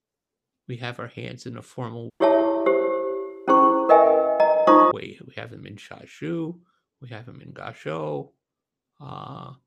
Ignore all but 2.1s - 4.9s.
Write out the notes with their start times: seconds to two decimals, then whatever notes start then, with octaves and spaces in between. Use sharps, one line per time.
2.20 E4 G4 G#4 C#5 E5 A5
2.66 G4 C5
3.48 C#4 E4 G#4 C5 C#6
3.89 A#4 B4 D#5 E5 G5 G#5
4.40 D#5 A#5
4.67 D#4 F4 C5 A#5 C#6 D#6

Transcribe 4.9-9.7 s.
way. We have them in Shashu, we have them in Gasho, uh,